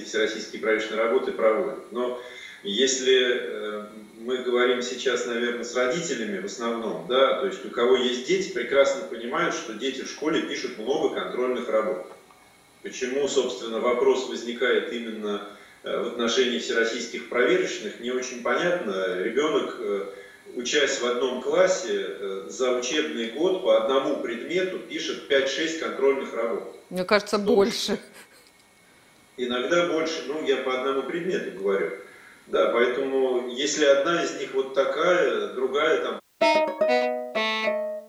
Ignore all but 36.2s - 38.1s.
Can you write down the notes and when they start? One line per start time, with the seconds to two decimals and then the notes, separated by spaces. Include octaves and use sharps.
36.41 D#4 E5
36.55 D#5
36.67 C#5
36.81 D#5
36.88 B3
37.35 A3 E5
37.67 D#5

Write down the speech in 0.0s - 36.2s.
всероссийские проверочные работы проводит. Но если э, мы говорим сейчас, наверное, с родителями в основном, да, то есть у кого есть дети, прекрасно понимают, что дети в школе пишут много контрольных работ. Почему, собственно, вопрос возникает именно э, в отношении всероссийских проверочных, не очень понятно. Ребенок, учась в одном классе, за учебный год по одному предмету пишет 5-6 контрольных работ. Мне кажется, больше. Иногда больше. Ну, я по одному предмету говорю. Да, поэтому если одна из них вот такая, другая там